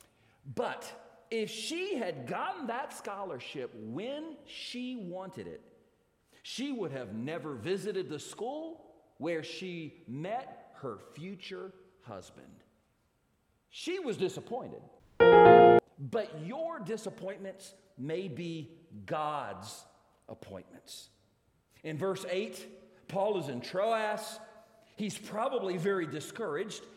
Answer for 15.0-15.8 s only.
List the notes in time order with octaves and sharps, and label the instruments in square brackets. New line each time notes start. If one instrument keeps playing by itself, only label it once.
[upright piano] F3 A#4
G#4
A#2 F4
F4